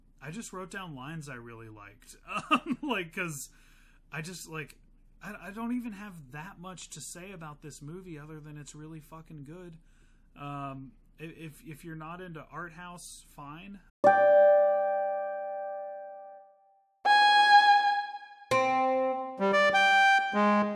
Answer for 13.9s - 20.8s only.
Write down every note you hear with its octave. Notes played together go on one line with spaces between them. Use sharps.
D5 G5
G#5
C4
G3
D5
G5
G#3